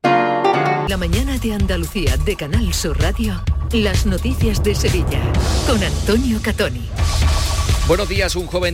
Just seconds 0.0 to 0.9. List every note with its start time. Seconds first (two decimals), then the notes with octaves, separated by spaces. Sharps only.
0.04 C#3 F#3 A#3 D4 F4
0.44 G4
0.53 D3 F3 G#3 C#4 F#4
0.65 F#4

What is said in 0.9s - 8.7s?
la mañana de Andalucía de Canal Sur Radio, las noticias de Sevilla con Antonio Catoni. Buenos días, un joven